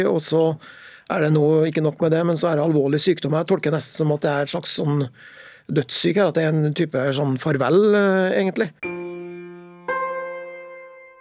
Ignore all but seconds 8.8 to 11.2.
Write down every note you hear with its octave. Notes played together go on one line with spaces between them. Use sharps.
F3 D7
C5